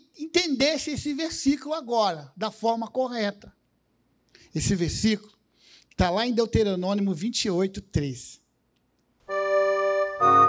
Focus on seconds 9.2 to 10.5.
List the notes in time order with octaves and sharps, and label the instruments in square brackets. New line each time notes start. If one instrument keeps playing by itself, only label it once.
[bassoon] G3 [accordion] D5
[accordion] G#2 C#3 F#4 [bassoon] A#3 [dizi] D#6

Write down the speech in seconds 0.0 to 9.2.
entendesse esse versículo agora, da forma correta. Esse versículo está lá em Deuteronômio 28, 13.